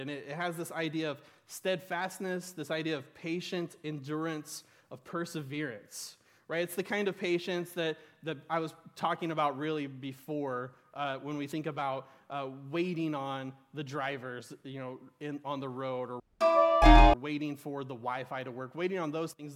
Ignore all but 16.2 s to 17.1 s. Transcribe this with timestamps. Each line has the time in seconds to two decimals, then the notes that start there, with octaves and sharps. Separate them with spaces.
16.41 E4 D6
16.56 D5
16.82 E1 D#4 F5 G#5
16.95 F4 G#4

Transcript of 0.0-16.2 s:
And it, it has this idea of steadfastness, this idea of patient endurance, of perseverance. Right? It's the kind of patience that, that I was talking about really before uh, when we think about uh, waiting on the drivers, you know, in, on the road or